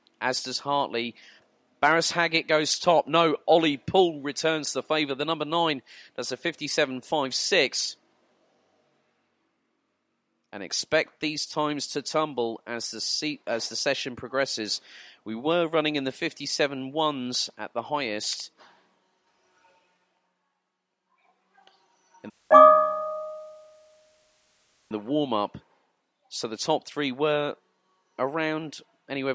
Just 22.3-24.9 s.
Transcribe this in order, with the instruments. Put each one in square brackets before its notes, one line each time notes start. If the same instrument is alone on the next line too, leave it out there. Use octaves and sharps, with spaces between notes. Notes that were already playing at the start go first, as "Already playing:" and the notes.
[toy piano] D5 D#5 G#5 D6 D#6